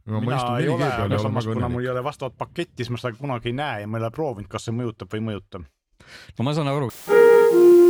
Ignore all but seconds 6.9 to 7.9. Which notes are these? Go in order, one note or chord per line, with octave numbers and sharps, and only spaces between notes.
G#4 A#4
F4